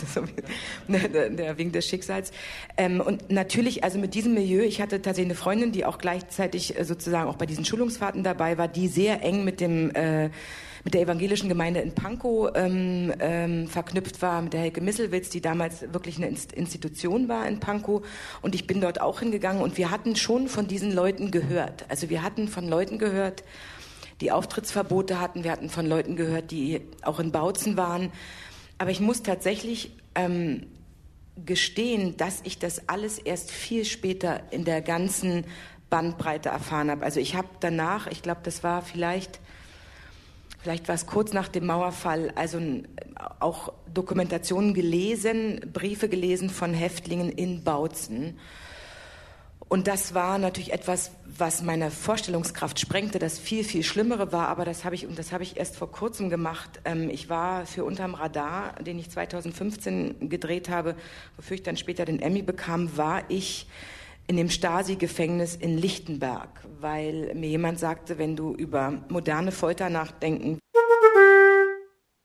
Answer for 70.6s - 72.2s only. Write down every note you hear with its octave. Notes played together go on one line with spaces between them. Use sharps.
A#4
A#4
A4
G4